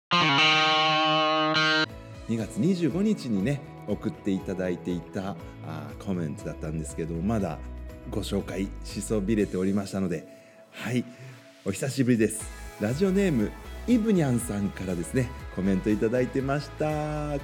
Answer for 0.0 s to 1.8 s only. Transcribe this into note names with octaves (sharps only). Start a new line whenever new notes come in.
F3
D#3
C#3
D#3
D#3